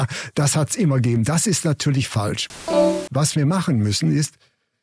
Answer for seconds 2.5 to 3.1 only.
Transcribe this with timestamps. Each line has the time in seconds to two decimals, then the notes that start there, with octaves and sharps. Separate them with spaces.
2.68 E4
2.70 F#3
2.73 D4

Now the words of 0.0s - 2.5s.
ja. Das hat's immer gegeben. Das ist natürlich falsch.